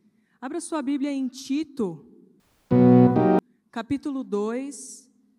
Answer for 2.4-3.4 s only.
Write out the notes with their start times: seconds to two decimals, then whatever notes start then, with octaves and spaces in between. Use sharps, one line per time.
2.71 B2 F#3 B3
3.16 F#3 A#3 D#4 G4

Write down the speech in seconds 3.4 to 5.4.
capítulo 2,